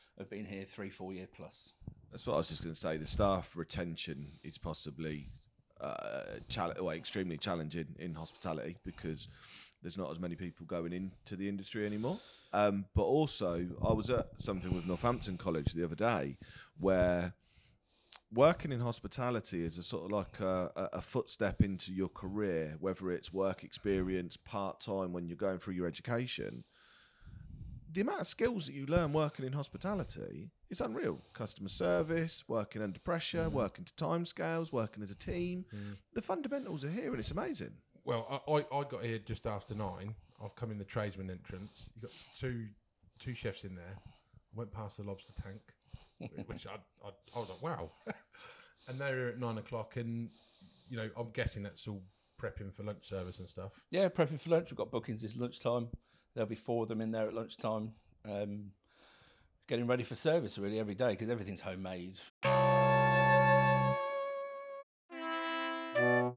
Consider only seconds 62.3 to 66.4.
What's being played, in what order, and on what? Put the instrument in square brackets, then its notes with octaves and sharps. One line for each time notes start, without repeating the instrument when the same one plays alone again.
[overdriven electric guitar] C2 [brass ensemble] F4 A5 [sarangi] C#5
[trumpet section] C4 E4
[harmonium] B2 [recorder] D5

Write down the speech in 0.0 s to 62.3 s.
have been here three, four year plus. That's what I was just going to say. The staff retention is possibly uh, chal- well, extremely challenging in hospitality because there's not as many people going into the industry anymore. Um, but also, I was at something with Northampton College the other day where working in hospitality is a sort of like a, a a footstep into your career, whether it's work experience, part time when you're going through your education the amount of skills that you learn working in hospitality is unreal. Customer service, working under pressure, mm. working to timescales, working as a team. Mm. The fundamentals are here and it's amazing. Well, I, I, I got here just after nine. I've come in the tradesman entrance. You got two two chefs in there. I went past the lobster tank, which I, I I was like, wow. and they were at nine o'clock, and you know, I'm guessing that's all prepping for lunch service and stuff. Yeah, prepping for lunch. We've got bookings this lunchtime. There'll be four of them in there at lunchtime. Um, getting ready for service really every day because everything's homemade.